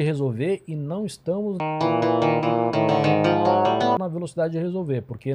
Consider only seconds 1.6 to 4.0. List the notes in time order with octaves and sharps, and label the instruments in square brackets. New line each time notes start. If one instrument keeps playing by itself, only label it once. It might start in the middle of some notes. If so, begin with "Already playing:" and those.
Already playing: [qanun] D#3
[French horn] A#2 [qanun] E3
[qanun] E3
D#3
[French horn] A#2 [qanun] E3
[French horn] A2 [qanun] D#3
[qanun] D3
[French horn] G#2 [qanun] D#3
[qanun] F3
F#3
[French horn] A2 [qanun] G3
[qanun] B3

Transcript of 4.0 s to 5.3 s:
na velocidade de resolver, porque